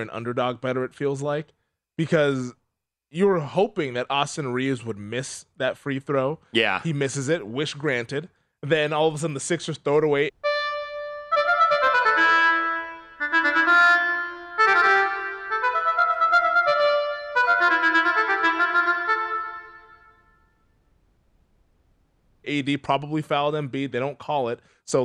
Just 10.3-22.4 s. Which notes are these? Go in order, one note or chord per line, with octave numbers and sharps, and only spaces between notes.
D5
E5
D5
F5
E5
D5
C5
B4
A4
E4
D4
E4
D4
E4
F4
A4
G4
F4
G4
A4
B4
E5
E5
F5
E5
E5
F5
E5
F5
D5
D5
B4
F5
F4
E4
E4
E4
F4
A4
G4
E4
F4
F4
F4
A4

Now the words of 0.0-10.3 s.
an underdog better. It feels like because you were hoping that Austin Reaves would miss that free throw. Yeah. he misses it. Wish granted. Then all of a sudden the Sixers throw it away.